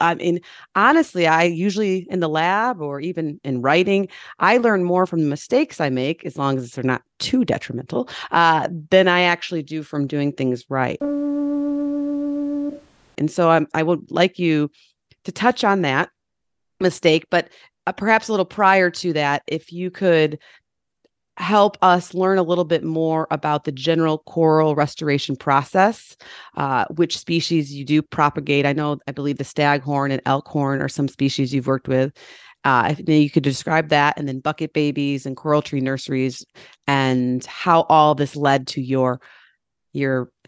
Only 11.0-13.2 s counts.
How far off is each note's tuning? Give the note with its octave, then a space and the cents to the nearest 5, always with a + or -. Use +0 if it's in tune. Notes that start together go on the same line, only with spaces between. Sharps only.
D4 -35